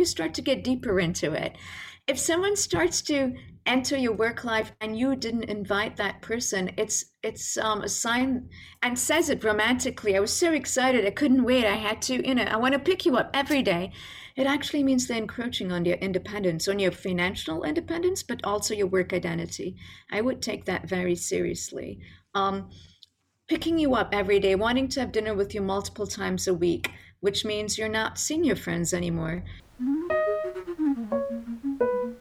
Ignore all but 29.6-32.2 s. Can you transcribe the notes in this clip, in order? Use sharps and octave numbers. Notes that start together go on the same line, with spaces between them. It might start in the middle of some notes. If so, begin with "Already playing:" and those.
B3
C#4
D#4
F4
F#4 D#5
G#4
F#4
F#4
F4
D#4
C#4
A#3
G#3
A#3 C#5
A#3
A#3
C#4
A#3 B4
G#3
A#3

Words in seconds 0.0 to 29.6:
start to get deeper into it. If someone starts to enter your work life and you didn't invite that person. It's it's um, a sign and says it romantically. I was so excited. I couldn't wait. I had to you know i want to pick you up every day. It actually means they're encroaching on your independence on your financial independence but also your work identity. I would take that very seriously. Um, picking you up every day wanting to have dinner with you multiple times a week which means you're not seeing your friends anymore,